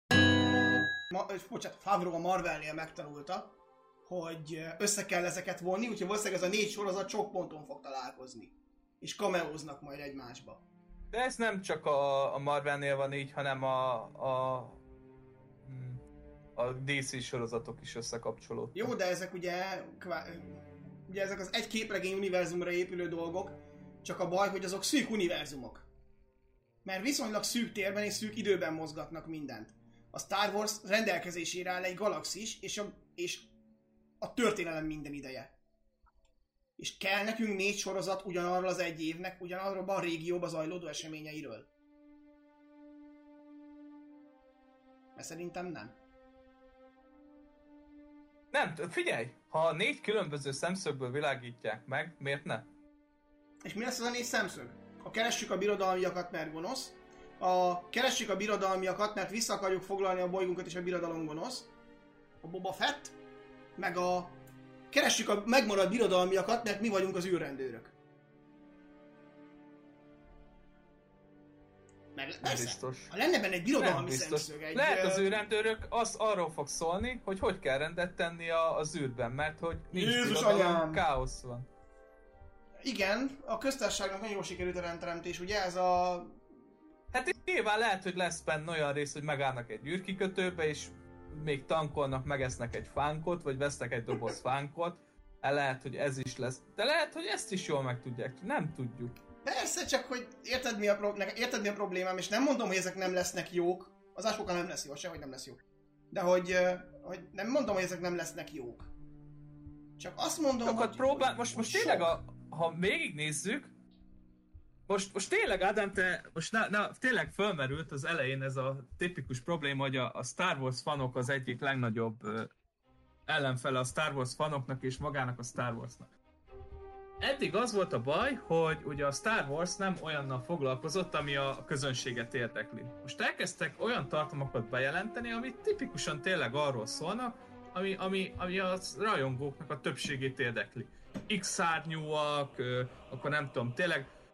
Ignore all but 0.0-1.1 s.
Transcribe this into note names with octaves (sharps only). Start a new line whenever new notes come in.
G2 C3 B3 D#4 G#6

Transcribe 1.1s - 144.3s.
ma, bocsánat, Favreau a Marvelnél megtanulta, hogy össze kell ezeket vonni, úgyhogy valószínűleg ez a négy sorozat sok ponton fog találkozni. És kameóznak majd egymásba. De ez nem csak a, a Marvelnél van így, hanem a, a, mm, a DC sorozatok is összekapcsolódtak. Jó, de ezek ugye, kvá... ugye ezek az egy képregény univerzumra épülő dolgok, csak a baj, hogy azok szűk univerzumok. Mert viszonylag szűk térben és szűk időben mozgatnak mindent. A Star Wars rendelkezésére áll egy galaxis, és a, és a történelem minden ideje. És kell nekünk négy sorozat ugyanarról az egy évnek, ugyanarról a régióban zajlódó eseményeiről. Mert szerintem nem. Nem, figyelj! Ha négy különböző szemszögből világítják meg, miért ne? És mi lesz az a négy szemszög? A keressük a birodalmiakat, mert gonosz. A keressük a birodalmiakat, mert vissza akarjuk foglalni a bolygónkat és a birodalom gonosz. A Boba Fett. Meg a keressük a megmaradt birodalmiakat, mert mi vagyunk az űrrendőrök. Meg, persze, biztos. ha lenne benne egy birodalmi szemszög, egy... Lehet az űrrendőrök, az arról fog szólni, hogy hogy kell rendet tenni a, az űrben, mert hogy nincs Jézus birodalom, anyám! káosz van. Igen, a köztársaságnak nagyon jól sikerült a rendteremtés, ugye ez a... Hát nyilván lehet, hogy lesz benne olyan rész, hogy megállnak egy űrkikötőbe, és még tankolnak, megesznek egy fánkot, vagy vesznek egy doboz fánkot. El lehet, hogy ez is lesz. De lehet, hogy ezt is jól meg tudják. Nem tudjuk. Persze, csak hogy érted mi a, pro... ne- érted mi a problémám, és nem mondom, hogy ezek nem lesznek jók. Az ásokkal nem lesz jó, sehogy nem lesz jó. De hogy, hogy nem mondom, hogy ezek nem lesznek jók. Csak azt mondom, Akkor hogy... próbál, most, most tényleg, a, ha végignézzük, most, most tényleg, Ádám, te, most na, na, tényleg fölmerült az elején ez a tipikus probléma, hogy a, a Star Wars fanok az egyik legnagyobb ö, ellenfele a Star Wars fanoknak és magának a Star Warsnak. Eddig az volt a baj, hogy ugye a Star Wars nem olyannal foglalkozott, ami a közönséget érdekli. Most elkezdtek olyan tartalmakat bejelenteni, amit tipikusan tényleg arról szólnak, ami, ami, ami a rajongóknak a többségét érdekli. X-szárnyúak, ö, akkor nem tudom, tényleg